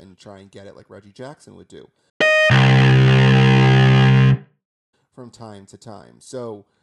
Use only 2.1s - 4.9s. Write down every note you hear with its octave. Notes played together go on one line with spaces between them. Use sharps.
D#5
C2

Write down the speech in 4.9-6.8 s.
from time to time. So